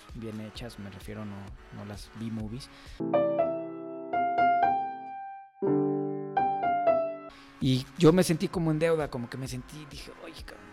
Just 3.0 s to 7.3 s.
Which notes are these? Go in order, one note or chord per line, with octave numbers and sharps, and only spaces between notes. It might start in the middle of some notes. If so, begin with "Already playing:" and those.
Already playing: C3 E3 A3
D5
E5
F5
F5
G5
D3 G3
G5
F5
E5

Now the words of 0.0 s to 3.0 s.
bien hechas, me refiero no, no las B-movies,